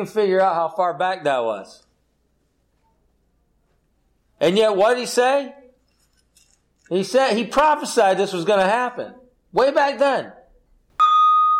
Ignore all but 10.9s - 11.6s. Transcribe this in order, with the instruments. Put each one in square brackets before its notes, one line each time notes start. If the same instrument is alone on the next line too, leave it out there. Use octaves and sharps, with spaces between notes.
[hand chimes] D#6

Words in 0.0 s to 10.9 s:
figure out how far back that was. And yet, what did he say? He said, he prophesied this was going to happen. Way back then.